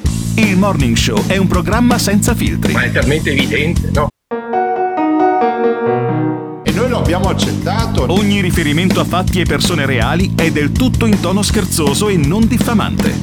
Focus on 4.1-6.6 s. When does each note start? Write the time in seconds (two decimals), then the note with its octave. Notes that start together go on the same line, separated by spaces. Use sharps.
4.31 A#3
4.53 F#4
4.76 F#4
4.97 D#4
5.19 F#4
5.41 A#3
5.64 A#3
5.86 B2
6.09 D#3